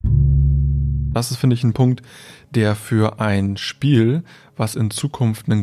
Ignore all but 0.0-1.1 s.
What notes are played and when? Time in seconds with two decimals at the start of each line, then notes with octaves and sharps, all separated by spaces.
0.04 C#2 A2